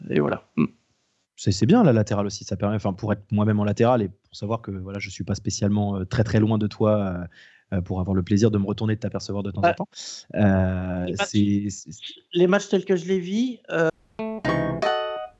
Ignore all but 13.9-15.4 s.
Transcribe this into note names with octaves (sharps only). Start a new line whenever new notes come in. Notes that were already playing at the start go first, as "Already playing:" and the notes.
A3
C#2 C3 E3 D#4 C#6
F#4 A4 D#5 F#5